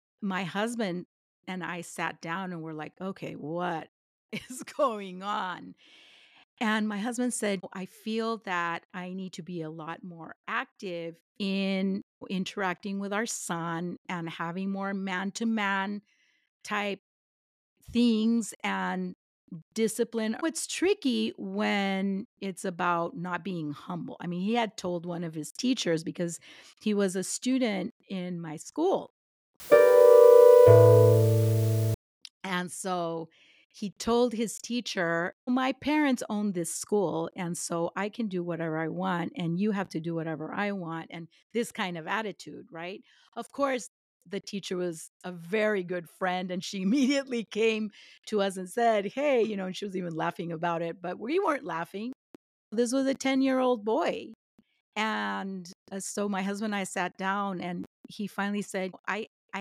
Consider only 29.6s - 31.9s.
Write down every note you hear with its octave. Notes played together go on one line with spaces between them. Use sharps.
G4 A#4 B4 D5
A2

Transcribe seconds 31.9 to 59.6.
And so he told his teacher, My parents own this school, and so I can do whatever I want, and you have to do whatever I want. And this kind of attitude, right? Of course, the teacher was a very good friend, and she immediately came to us and said, Hey, you know, and she was even laughing about it, but we weren't laughing. This was a 10 year old boy. And uh, so my husband and I sat down, and he finally said, I, I